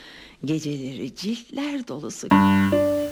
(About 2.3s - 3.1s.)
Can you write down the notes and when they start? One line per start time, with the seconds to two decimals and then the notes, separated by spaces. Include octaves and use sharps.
2.31 G2
2.72 D4